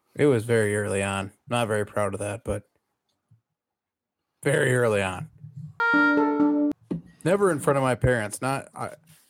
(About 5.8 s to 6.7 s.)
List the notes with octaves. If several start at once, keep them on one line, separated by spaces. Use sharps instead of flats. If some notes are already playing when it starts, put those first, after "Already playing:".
Already playing: A#4
D4
A4
D4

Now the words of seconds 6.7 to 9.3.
Never in front of my parents. Not I,